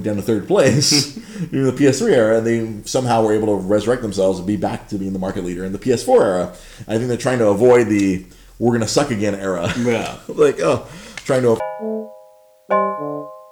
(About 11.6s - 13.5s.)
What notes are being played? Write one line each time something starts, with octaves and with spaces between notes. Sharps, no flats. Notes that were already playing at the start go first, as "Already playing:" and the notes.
Already playing: C5 D#5 G#5 B5
A3
G3 C5 D#5 G#5 C6
D3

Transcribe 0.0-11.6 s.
down to third place during the PS3 era, and they somehow were able to resurrect themselves and be back to being the market leader in the PS4 era. I think they're trying to avoid the "we're gonna suck again" era. Yeah. like oh, trying to.